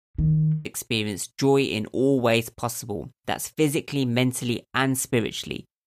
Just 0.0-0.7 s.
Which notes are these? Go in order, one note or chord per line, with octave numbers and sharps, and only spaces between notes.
D#3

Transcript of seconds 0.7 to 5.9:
experience joy in all ways possible. That's physically, mentally, and spiritually.